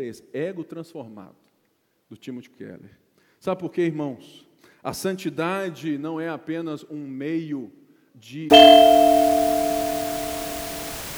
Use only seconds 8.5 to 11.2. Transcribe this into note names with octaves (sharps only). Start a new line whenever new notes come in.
D4 A4 E5 F5 E7 G7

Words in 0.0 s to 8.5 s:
esse, Ego Transformado, do Timothy Keller. Sabe por quê, irmãos? A santidade não é apenas um meio de